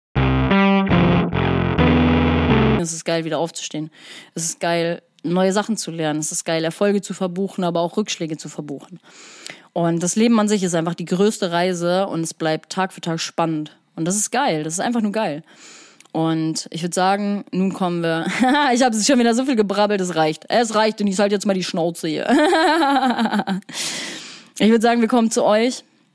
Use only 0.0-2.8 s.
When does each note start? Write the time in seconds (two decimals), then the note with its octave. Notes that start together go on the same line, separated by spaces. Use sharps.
0.16 C2
0.51 G3
0.89 G1 C2 B2 F3
1.33 F1
1.78 E2 D3 B3
2.50 C2 A3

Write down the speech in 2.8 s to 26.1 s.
Es ist geil, wieder aufzustehen. Es ist geil, neue Sachen zu lernen. Es ist geil, Erfolge zu verbuchen, aber auch Rückschläge zu verbuchen. Und das Leben an sich ist einfach die größte Reise und es bleibt Tag für Tag spannend. Und das ist geil. Das ist einfach nur geil. Und ich würde sagen, nun kommen wir. ich habe schon wieder so viel gebrabbelt, es reicht. Es reicht und ich halte jetzt mal die Schnauze hier. ich würde sagen, wir kommen zu euch,